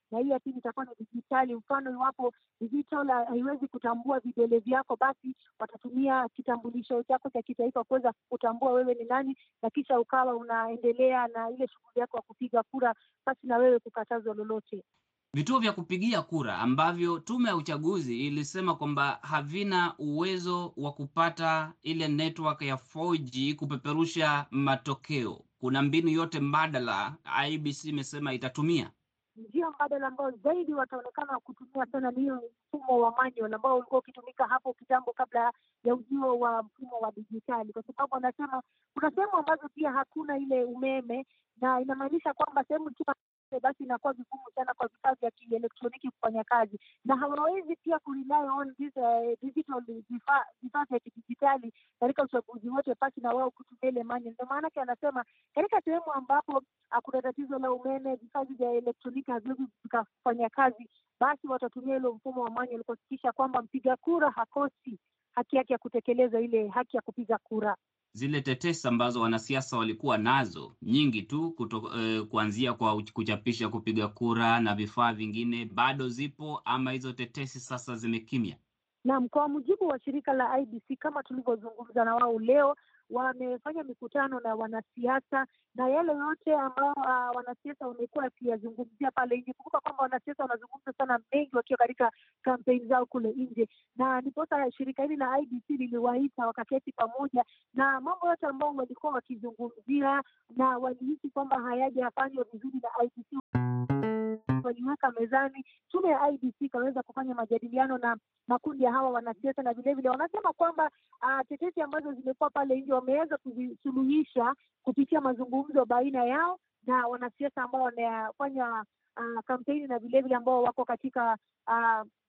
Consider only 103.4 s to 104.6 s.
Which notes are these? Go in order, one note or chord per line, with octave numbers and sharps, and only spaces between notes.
B2
C#3
A3
C3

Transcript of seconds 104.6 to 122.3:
waliweka mezani. Tume ya IBC ikaweza kufanya majadiliano na makundi ya hawa wanasiasa, na vilevile wanasema kwamba uh, tetesi ambazo zimekuwa pale nje wameweza kuzisuluhisha kupitia mazungumzo baina yao na wanasiasa ambao wanafanya uh, kampeni na vilevile ambao wako katika uh,